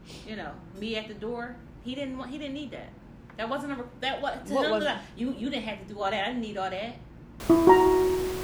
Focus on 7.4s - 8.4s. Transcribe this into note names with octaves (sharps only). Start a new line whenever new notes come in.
E4
F#4 A#5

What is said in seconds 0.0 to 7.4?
you know, me at the door. He didn't want. He didn't need that. That wasn't a. That what to What was like, you you didn't have to do all that. I didn't need all that.